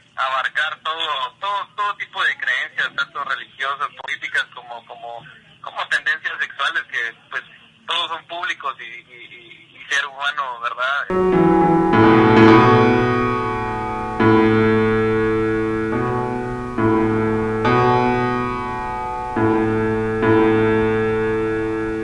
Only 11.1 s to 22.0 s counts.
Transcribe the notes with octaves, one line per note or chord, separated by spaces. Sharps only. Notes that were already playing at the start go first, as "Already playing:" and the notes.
Already playing: F#3
E3
E3
A2
B2
A2
B2
A2
B2
A2
B2
A2
A2